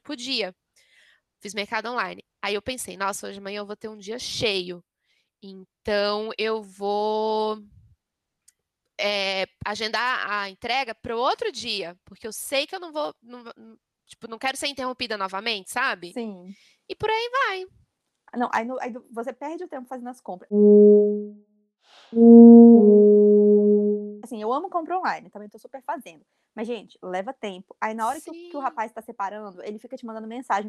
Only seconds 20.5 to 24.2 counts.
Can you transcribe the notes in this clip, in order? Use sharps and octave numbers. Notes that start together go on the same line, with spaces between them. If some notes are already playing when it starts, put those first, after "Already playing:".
Already playing: G#3
A#3
G#3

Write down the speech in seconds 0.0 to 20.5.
Podia. Fiz mercado online. Aí eu pensei, nossa, hoje de manhã eu vou ter um dia cheio. Então eu vou é, agendar a entrega para o outro dia, porque eu sei que eu não vou. Não, Tipo, não quero ser interrompida novamente, sabe? Sim. E por aí vai. Não, aí, aí, você perde o tempo fazendo as compras.